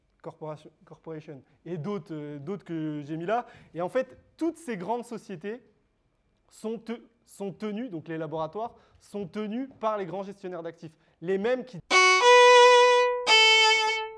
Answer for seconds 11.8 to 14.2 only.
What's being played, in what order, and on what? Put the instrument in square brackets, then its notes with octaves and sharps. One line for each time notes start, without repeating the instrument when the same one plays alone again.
[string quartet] F#4
B4
A4